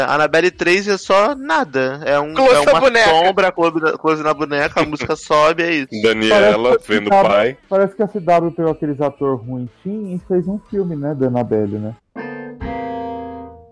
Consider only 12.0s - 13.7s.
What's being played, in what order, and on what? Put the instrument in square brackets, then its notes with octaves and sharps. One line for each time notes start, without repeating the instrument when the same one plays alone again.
[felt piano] D3 A#3 B3 [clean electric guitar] C5 G5 A5
[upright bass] E2 A2 [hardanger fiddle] A#3 [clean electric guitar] C4 G4 G#4 [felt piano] A#4 B4